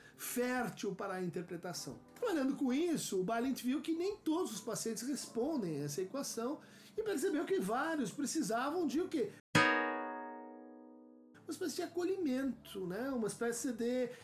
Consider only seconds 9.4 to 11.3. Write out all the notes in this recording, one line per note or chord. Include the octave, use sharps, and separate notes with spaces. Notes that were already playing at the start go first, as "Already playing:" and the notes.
B3 D#4 F#4 G#4 A#4 C#5